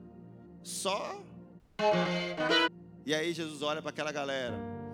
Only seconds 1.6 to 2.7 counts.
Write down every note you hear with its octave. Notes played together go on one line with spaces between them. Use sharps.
G#3
A#2 F3
F3
D#3 B3
E4 A#4 B4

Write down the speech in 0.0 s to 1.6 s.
Só.